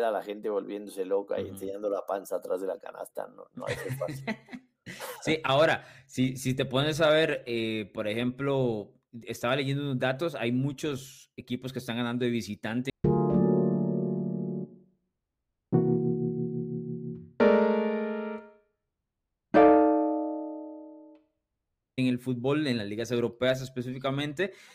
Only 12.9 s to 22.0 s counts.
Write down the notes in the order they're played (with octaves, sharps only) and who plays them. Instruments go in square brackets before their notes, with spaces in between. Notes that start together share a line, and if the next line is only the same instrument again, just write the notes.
[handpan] D3 F#3 A3 F4 G#4 A#4
F#3 A3 A#3 D5
[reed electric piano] C3 E3 A#3 F#4
[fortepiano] G#3 A3 A#4 D5
[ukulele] D#4 A4 D5 F5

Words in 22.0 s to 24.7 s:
en el fútbol, en las ligas europeas específicamente,